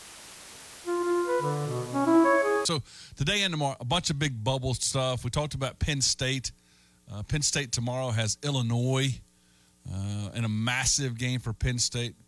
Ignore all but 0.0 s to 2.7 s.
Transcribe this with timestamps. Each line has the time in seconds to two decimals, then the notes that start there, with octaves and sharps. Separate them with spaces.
0.86 F4
1.04 F4
1.26 B4
1.42 D3
1.67 B2
1.93 C#4
2.07 E4
2.25 C#5
2.43 G#4